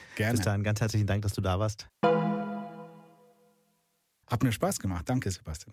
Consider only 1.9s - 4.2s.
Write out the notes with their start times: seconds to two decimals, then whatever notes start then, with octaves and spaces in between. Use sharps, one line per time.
2.03 E3 G#3 B4 F5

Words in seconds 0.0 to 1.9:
Gerne. Bis dahin ganz herzlichen Dank, dass du da warst.